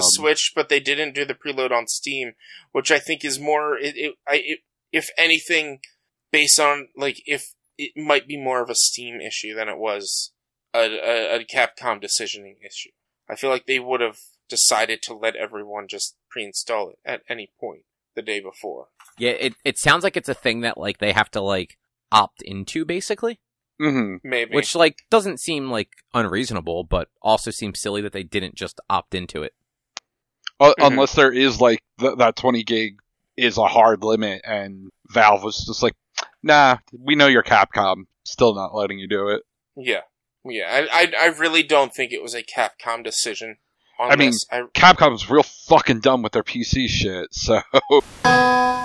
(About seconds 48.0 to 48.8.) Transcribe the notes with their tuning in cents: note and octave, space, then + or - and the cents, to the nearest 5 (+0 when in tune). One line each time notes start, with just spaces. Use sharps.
B3 +25 G#5 +0